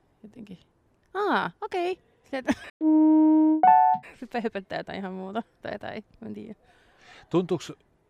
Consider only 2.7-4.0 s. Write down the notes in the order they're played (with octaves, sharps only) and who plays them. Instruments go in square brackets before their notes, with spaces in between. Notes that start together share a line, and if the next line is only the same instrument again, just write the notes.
[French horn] D#4
[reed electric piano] F#5 A5